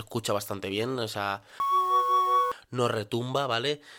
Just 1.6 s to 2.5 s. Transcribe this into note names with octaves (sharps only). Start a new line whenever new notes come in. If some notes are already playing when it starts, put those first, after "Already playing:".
Already playing: C#6
F#4
B4
F#4
B4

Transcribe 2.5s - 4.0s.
no retumba, ¿vale?